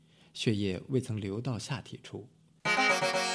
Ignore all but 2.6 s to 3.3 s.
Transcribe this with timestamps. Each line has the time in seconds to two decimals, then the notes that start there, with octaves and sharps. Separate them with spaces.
2.65 F3 G#3
2.77 G#3 C4
2.89 F#3 A#3
3.01 F#3 A#3
3.13 F#3 A#3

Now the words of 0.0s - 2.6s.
血液未曾流到下体处，